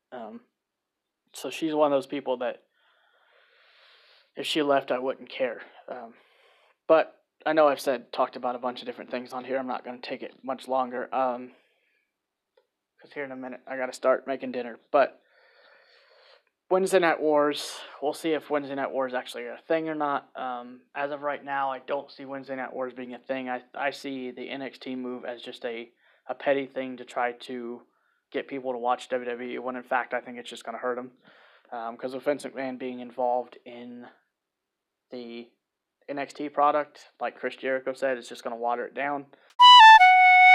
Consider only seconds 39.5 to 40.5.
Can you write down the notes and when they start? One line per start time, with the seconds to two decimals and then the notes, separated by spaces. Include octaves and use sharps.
39.60 B5
39.80 A5
39.99 F#5